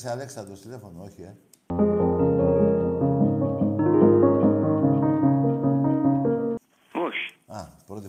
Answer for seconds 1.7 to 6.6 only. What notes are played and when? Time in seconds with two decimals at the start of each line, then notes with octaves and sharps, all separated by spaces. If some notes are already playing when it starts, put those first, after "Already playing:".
Already playing: F2
1.79 G#3 G#4
1.93 G#4
1.99 F2 A#4
2.19 C#3 A#4
2.39 F2 C#5
2.48 A#4
2.56 G#4
2.60 G#3 A#4
2.80 F2
3.01 C#3
3.20 G#2
3.41 C#4
3.61 G#2
3.79 D#3 D#4
3.86 F4
3.94 G#4
4.02 G#2 A#4
4.23 C#4
4.43 G#2
4.63 D#3
4.82 C#3
5.02 D#4
5.23 C#3
5.44 A#3
5.63 C#3
5.84 D#4
6.04 C#3
6.25 A#3